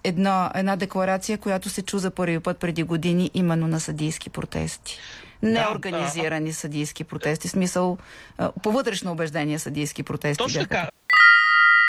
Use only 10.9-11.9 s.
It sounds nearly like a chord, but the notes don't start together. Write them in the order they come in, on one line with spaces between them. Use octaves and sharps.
B6 D#6 A#6 F6